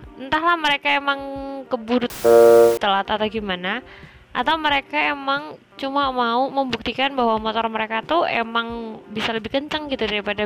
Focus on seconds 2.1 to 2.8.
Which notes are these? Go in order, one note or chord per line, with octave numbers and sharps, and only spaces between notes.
A#2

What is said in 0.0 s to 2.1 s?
Entahlah mereka emang keburu